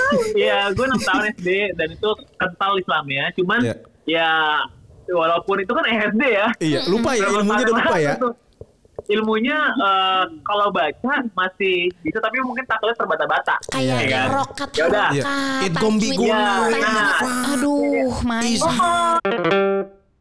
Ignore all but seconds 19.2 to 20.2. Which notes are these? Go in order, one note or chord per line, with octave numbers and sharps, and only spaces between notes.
G3
A#3
F3
E3
G3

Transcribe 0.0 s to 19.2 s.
ya gue 6 tahun SD dan itu kental Islamnya. Cuman Iya. ya walaupun itu kan SD ya. Iya, lupa ya ilmunya udah lupa ya. tuh. Ilmunya eh, kalau baca masih bisa tapi mungkin taklnya terbata-bata. Kayak Iya kan? rokat Ya udah. Iya. rokat. It gombi guna, nah. Aduh, main. Oh